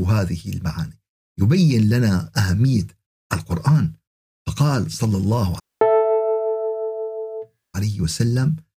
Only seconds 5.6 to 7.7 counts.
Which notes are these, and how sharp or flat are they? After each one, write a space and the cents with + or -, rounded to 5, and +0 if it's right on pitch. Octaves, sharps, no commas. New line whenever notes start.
A4 +0 E5 +10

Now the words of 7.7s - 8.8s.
عليه وسلم